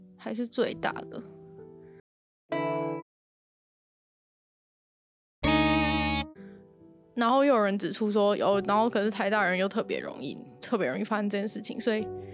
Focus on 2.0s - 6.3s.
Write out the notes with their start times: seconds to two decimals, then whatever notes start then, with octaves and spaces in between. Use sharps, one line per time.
2.52 D3 E3 E4
5.44 D2 D3 D#4 C#5 G#5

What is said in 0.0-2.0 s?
还是最大的。